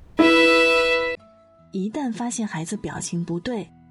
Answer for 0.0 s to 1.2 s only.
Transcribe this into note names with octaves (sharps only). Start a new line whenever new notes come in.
E4 B4 E5